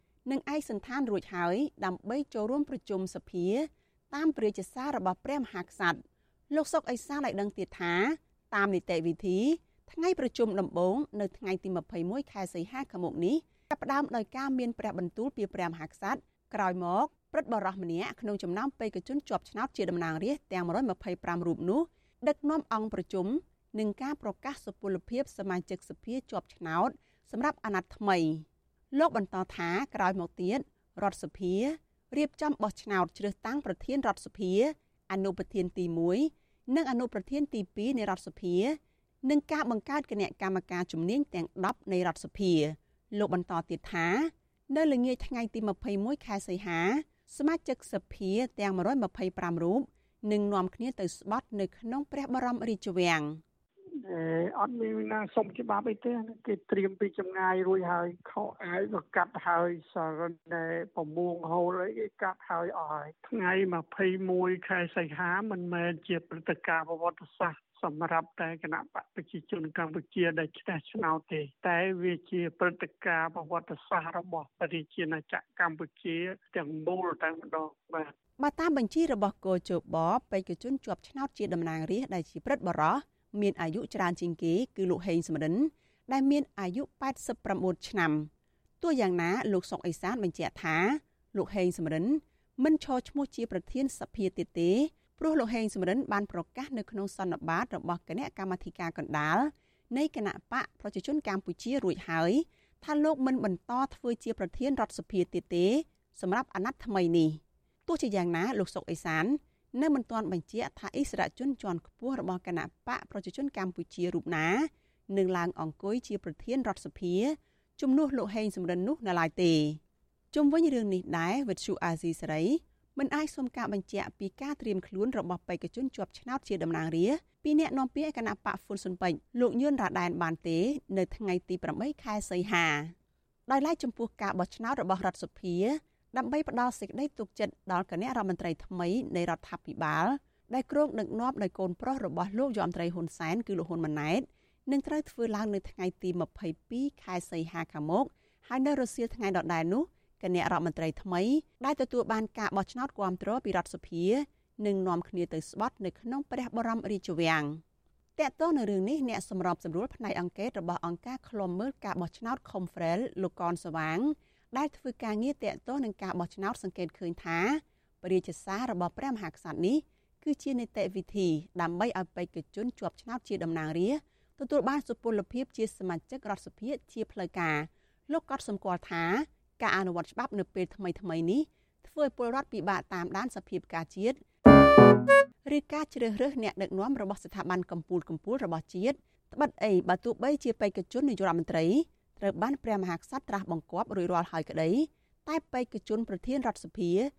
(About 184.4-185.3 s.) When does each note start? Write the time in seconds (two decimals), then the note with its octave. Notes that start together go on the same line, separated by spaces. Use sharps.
184.46 C#2 D5
184.77 B2 G#3 B3
185.09 C#5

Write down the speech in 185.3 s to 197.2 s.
ឬការជ្រើសរើសអ្នកដឹកនាំរបស់ស្ថាប័នកម្ពុជាកម្ពុជារបស់ជាតិត្បិតអីបើទោះបីជាបេក្ខជននាយករដ្ឋមន្ត្រីត្រូវបានព្រះមហាក្សត្រត្រាស់បង្គាប់រួចរាល់ហើយក្តីតែបេក្ខជនប្រធានរដ្ឋសភា